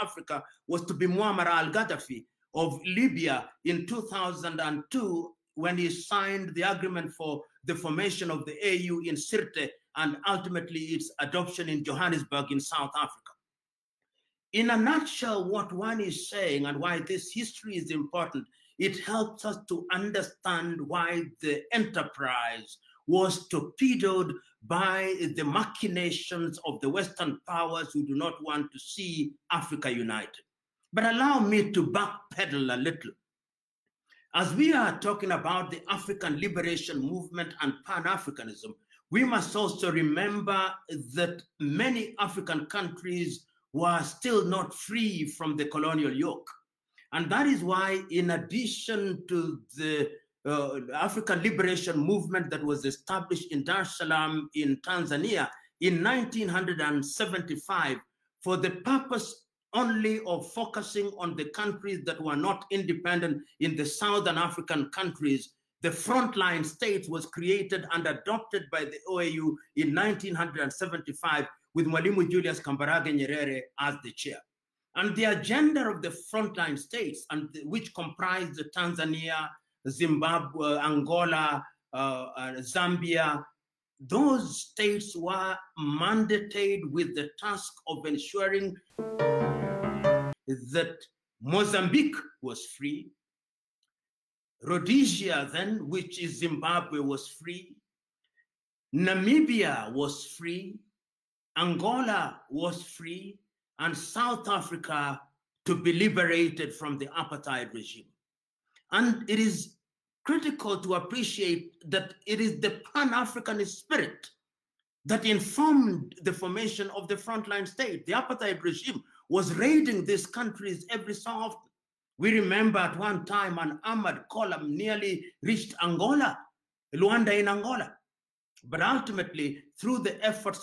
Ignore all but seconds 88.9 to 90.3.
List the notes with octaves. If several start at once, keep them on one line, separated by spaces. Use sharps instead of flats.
A3
C#3 A#4 D5
D2
G3
C#2
C#3 D5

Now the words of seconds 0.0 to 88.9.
Africa was to be Muammar al Gaddafi of Libya in 2002 when he signed the agreement for the formation of the AU in Sirte and ultimately its adoption in Johannesburg in South Africa. In a nutshell, what one is saying and why this history is important, it helps us to understand why the enterprise was torpedoed by the machinations of the Western powers who do not want to see Africa united. But allow me to backpedal a little. As we are talking about the African liberation movement and Pan Africanism, we must also remember that many African countries were still not free from the colonial yoke. And that is why, in addition to the uh, African liberation movement that was established in Dar es Salaam in Tanzania in 1975, for the purpose only of focusing on the countries that were not independent in the Southern African countries, the frontline state was created and adopted by the OAU in 1975 with Mwalimu Julius Kambarage Nyerere as the chair. And the agenda of the frontline states, and which comprised Tanzania, Zimbabwe, Angola, uh, uh, Zambia, those states were mandated with the task of ensuring